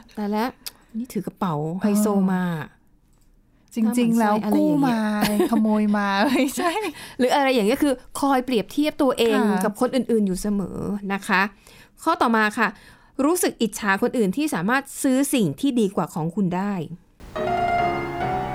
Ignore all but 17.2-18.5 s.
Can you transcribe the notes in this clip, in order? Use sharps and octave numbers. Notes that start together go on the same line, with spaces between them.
C2 B2 F#3 A3 D#5
F5
F5
F5
E2 C#3 F3 G#3 F5
C2 C3 E3 G3 F#5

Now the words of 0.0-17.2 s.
ตายแล้วนี่ถือกระเป๋าไฮโซมาจริง ๆ แล้วอะไรอกู้ย่างเงี้มายขโมยมาไม่ใช่หรืออะไรอย่างเงี้ยคือคอยเปรียบเทียบตัวเองค่ะกับคนอื่นๆ อยู่เสมอนะคะข้อต่อมาค่ะรู้สึกอิจฉาคนอื่นที่สามารถซื้อสิ่งที่ดีกว่าของคุณได้